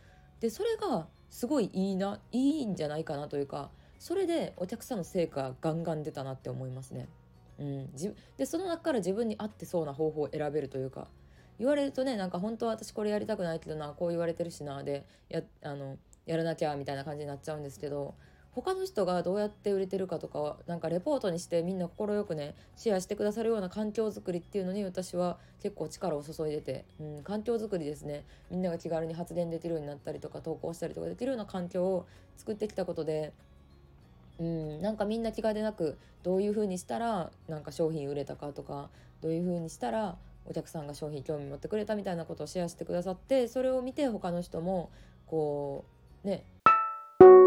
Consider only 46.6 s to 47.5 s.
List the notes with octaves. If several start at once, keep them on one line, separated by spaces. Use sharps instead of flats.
E6
F#4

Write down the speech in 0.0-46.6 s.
でそれがすごいいいないいんじゃないかなというかそれでお客さんの成果がガンガン出たなって思いますね。うん、でその中から自分に合ってそうな方法を選べるというか言われるとねなんか本当は私これやりたくないけどなこう言われてるしなでやあのやらなきゃみたいな感じになっちゃうんですけど他の人がどうやって売れてるかとかなんかレポートにしてみんな快くねシェアしてくださるような環境づくりっていうのに私は結構力を注いでて、うん、環境づくりですね。みんなが気軽に発電できるようになったりとか投稿したりとかできるような環境を作ってきたことでうん、なんかみんな気兼ねなくどういう風にしたらなんか商品売れたかとかどういう風にしたらお客さんが商品興味持ってくれたみたいなことをシェアしてくださってそれを見て他の人もこうね